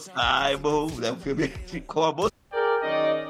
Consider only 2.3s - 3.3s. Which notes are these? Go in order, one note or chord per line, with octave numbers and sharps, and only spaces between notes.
G#4 A#4 D5 G5
D#3 F#3 C#4 D#4 D5 D#5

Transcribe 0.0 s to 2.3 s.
Simon, né, o filme Com Amor